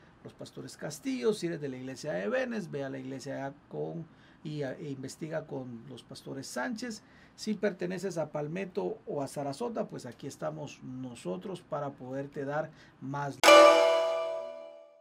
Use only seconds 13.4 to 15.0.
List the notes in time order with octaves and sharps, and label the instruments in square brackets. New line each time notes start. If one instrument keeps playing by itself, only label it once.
[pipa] B2 E3 D5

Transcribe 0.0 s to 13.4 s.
los pastores Castillos. Si eres de la iglesia de Venes, ve a la iglesia allá con y e investiga con los pastores Sánchez. Si perteneces a Palmetto o a Sarasota, pues aquí estamos nosotros para poderte dar más